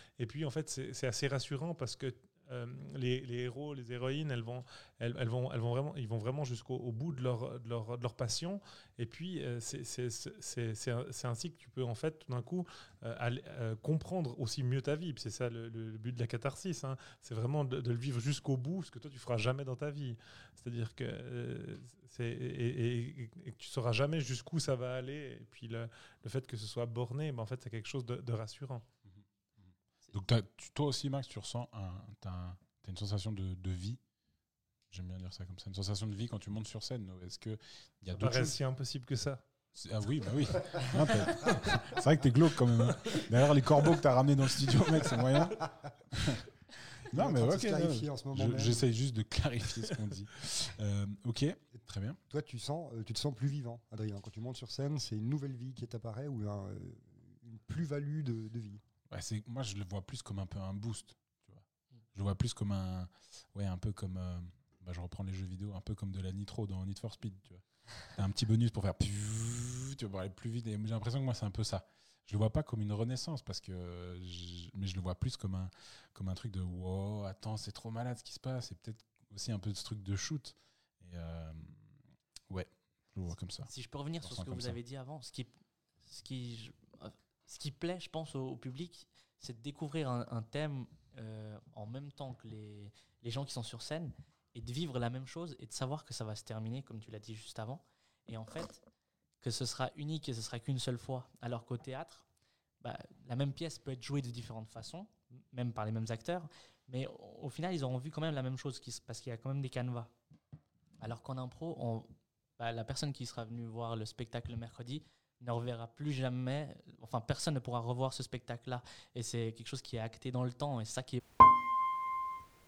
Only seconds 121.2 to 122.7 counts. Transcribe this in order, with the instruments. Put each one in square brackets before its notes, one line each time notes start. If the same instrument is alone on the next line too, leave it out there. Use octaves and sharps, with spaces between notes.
[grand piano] C6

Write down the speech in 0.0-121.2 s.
Et puis en fait c'est assez rassurant parce que euh, les, héros, les héroïnes, elles vont, elles, vont, elles vont vraiment, ils vont vraiment jusqu'au au bout de leur, de leur, de leur passion. Et puis, euh, c'est- ainsi que tu peux, en fait, tout d'un coup, euh, comprendre aussi mieux ta vie. C'est ça le, but de la catharsis. hein. C'est vraiment de, le vivre jusqu'au bout, ce que toi, tu feras jamais dans ta vie. C'est-à-dire que et, et- tu sauras jamais jusqu'où ça va aller. Et puis, le, le fait que ce soit borné, ben, en fait, c'est quelque chose de, de rassurant. Donc, toi aussi, Max, tu ressens un, t'as une sensation de, de vie. J'aime bien dire ça comme ça. Une sensation de vie quand tu montes sur scène. Est-ce qu'il y a Ça d'autres si impossible que ça. Ah oui, bah oui. C'est vrai que t'es glauque quand même. hein. D'ailleurs, les corbeaux que t'as ramenés dans le studio, mec, c'est moyen. Il non, mais ok. moment Je-. J'essaye juste de clarifier ce qu'on dit. Euh, ok, très bien. Toi, tu, sens, euh, tu te sens plus vivant, Adrien. Quand tu montes sur scène, c'est une nouvelle vie qui t'apparaît ou un, euh, une plus-value de, de vie? Ouais, c'est- moi, je le vois plus comme un peu un boost. Tu vois. Mm. Je le vois plus comme un. Ouais, un peu comme. euh, bah, je reprends les jeux vidéo, un peu comme de la nitro dans Need for Speed. Tu vois. T'as un petit bonus pour faire. Tu vas aller plus vite. Et j'ai l'impression que moi, c'est un peu ça. Je le vois pas comme une renaissance, parce que. je- mais je le vois plus comme un, comme un truc de. Wow, attends, c'est trop malade ce qui se passe. Et peut-être aussi un peu de ce truc de shoot. Et. euh, ouais, je le vois comme ça. Si je peux revenir sur ce que vous ça. avez dit avant, ce qui, ce qui, ce qui plaît, je pense, au, public, c'est de découvrir un, thème euh, en même temps que les, gens qui sont sur scène et de vivre la même chose et de savoir que ça va se terminer, comme tu l'as dit juste avant. Et en fait, que ce sera unique et ce sera qu'une seule fois. Alors qu'au théâtre, bah, la même pièce peut être jouée de différentes façons, même par les mêmes acteurs, mais au, final, ils auront vu quand même la même chose parce qu'il y a quand même des canevas. Alors qu'en impro, bah, la personne qui sera venue voir le spectacle le mercredi ne reverra plus jamais, enfin personne ne pourra revoir ce spectacle-là. Et c'est quelque chose qui est acté dans le temps, et c'est ça qui est